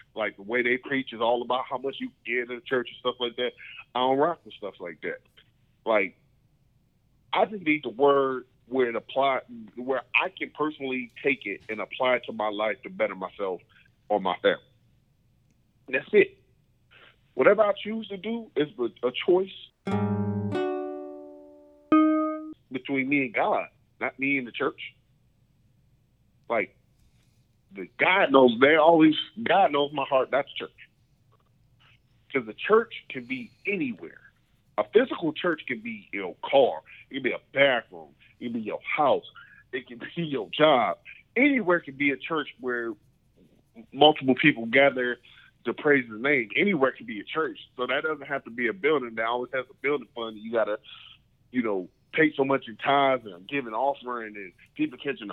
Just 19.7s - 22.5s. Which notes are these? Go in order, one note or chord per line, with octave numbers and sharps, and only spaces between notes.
G#2 G3
D4 F#4
D#4